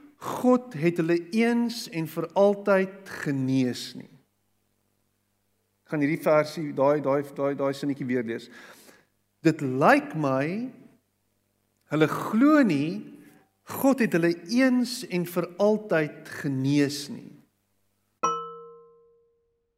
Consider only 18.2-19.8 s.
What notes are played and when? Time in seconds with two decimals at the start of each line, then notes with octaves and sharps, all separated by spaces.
18.23 A#4 C6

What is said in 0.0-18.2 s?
God het hulle eens en vir altyd genees nie gaan hierdie versie daai daai daai daai sinnetjie weer lees. Dit lyk my hulle glo nie God het hulle eens en vir altyd genees nie.